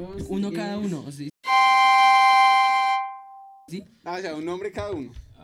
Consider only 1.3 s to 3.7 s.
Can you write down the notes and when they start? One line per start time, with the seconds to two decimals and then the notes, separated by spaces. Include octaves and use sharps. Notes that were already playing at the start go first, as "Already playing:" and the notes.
1.47 G5 C6